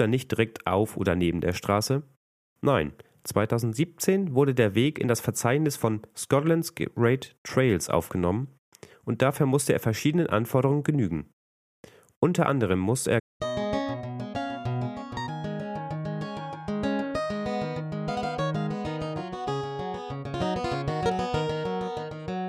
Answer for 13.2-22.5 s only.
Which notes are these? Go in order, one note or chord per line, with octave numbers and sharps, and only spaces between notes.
B2 D#5
G#3
C#4
B2
B2
G#3
C#4 F5
B2
B2
G#3
C#4
B2 A#5
D#3 G#5
G#3
C#4
D#3
D#3
G#3
C#4 G#5
D#3
D#3
G#3
C#4
D#3
D#3 D#5
G#3
B3
D#3
D#3
G#3
B3 F5
F#5
D#3 F5
D#3 C#5
G#3 F5
B3 B4
D#3 D#4
C#3 D#4
F#3 F4
B3 F#4
C#3 G#4
C#3
F#3
B3
C#3
C#3
F4
F#3 D#4
B3
F4
C#3
D#3 F#4
F#3 A#4
G#4
B3
D#3 A#4
D#3
F#3
B3
D#3
D#3
F#3